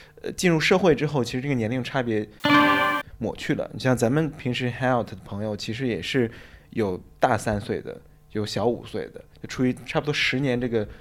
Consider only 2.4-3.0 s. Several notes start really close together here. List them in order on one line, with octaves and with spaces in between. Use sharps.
D4 D5 C5 G4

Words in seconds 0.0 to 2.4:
呃进入社会之后，其实这个年龄差别